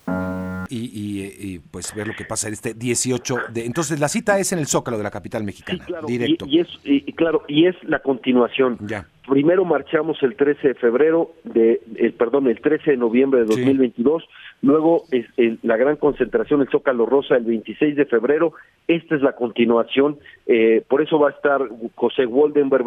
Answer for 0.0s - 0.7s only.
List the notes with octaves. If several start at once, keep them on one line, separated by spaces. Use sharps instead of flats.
F#2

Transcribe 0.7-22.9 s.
y, pues ver lo que pasa este 18 de... Entonces, la cita es en el Zócalo de la capital mexicana, claro, directo. Y, es, claro, y es la continuación. Ya. Primero marchamos el 13 de febrero, de, el, perdón, el 13 de noviembre de 2022, luego es la gran concentración, el Zócalo Rosa, el 26 de febrero, esta es la continuación, eh, por eso va a estar José Woldenberg,